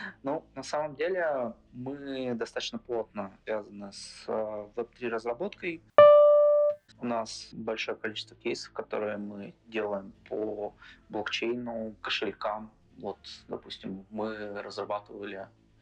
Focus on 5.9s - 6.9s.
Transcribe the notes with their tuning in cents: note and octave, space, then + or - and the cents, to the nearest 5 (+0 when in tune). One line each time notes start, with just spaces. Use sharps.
D5 +5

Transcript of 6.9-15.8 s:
У нас большое количество кейсов, которые мы делаем по блокчейну, кошелькам. Вот, допустим, мы разрабатывали